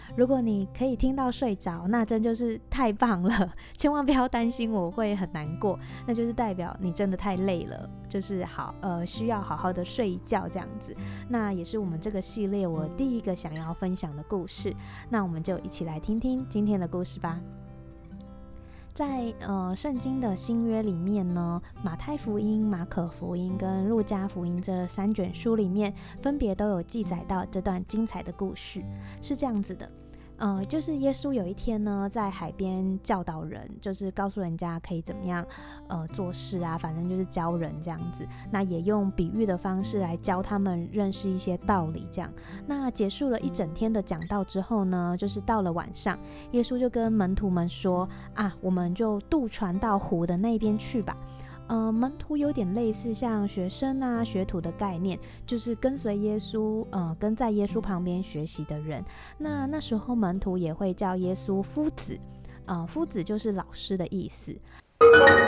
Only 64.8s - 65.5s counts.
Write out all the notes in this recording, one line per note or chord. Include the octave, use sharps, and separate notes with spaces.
A#4 D#6
F#6
C#5 G#5 C#6
A#6